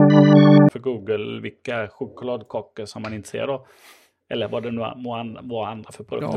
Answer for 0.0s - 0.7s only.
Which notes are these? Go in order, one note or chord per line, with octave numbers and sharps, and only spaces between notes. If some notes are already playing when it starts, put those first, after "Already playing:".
Already playing: D3 G3 D4
B5
C#6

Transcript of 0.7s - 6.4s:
för Google vilka chokladkakor som man är intresserad av. Eller vad det nu må vara andra för produkter.